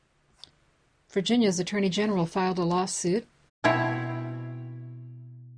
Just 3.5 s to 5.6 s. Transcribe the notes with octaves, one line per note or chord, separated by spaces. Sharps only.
B2 C4 E4 C#5